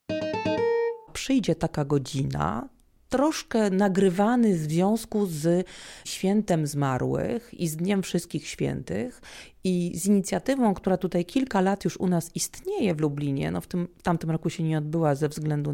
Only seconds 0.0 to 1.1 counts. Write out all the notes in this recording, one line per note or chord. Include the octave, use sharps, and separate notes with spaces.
D#4
D#4
A4
D#4
A#4